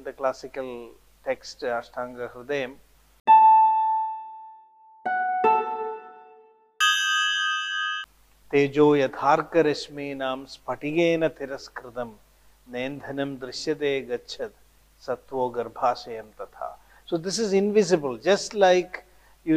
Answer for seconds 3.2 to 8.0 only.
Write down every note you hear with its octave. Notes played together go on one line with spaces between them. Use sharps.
A5
F#5
A4
D#6 G6 G#6 E7 F#7 G7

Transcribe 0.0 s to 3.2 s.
the classical text Ashtanga Hridayam: